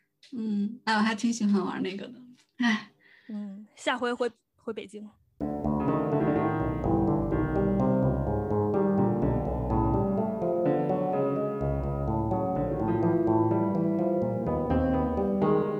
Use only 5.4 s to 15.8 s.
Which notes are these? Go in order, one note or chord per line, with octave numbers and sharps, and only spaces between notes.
D2 D3
D2
C#3
D3 D#3
D3 A3
D#3
D3
A2 D#3
B1
G1 E3
D3
B1 D#3
G3
C3
C#2
G#2
G#2
D#3 G3
A#2 D3
B1 D3
B1
A2 C#3
G3
A3
F3
D3 B3
F#3
C#3 G#3
G#3
C#2
C#2
A2
C#3 F#3
A#1 D3
D#3
A2
F3
E3 F3
A2
E3 G3
E3
F3
A#2
D#2 B3
D#2 C4
D#3 B3
G3
D#3 G#3